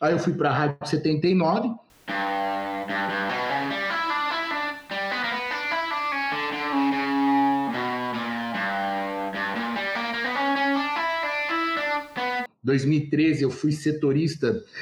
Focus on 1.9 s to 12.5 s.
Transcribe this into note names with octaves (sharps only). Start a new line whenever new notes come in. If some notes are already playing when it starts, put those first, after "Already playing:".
G2
G2
G2
B2
C#3
G3
E4
D4
E4
D4
G3
B3
A#3
B3
D4
E4
D4
C#4
D3
D3
C#3
C#3
A#2
B2
A#2
G2
G2
A#2
G3
A#3
A#3
B3
C#4
C#4
D4
E4
D4
E4
D4
B3